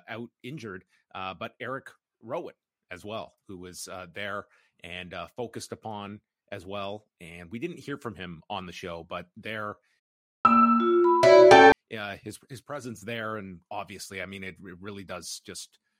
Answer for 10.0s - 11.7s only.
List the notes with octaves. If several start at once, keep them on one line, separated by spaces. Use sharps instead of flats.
A#3 E6
F4
B5
E4 F#4 C#5 D5
C#4 A4 G5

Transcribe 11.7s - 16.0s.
uh, his his presence there, and obviously, I mean, it, it really does just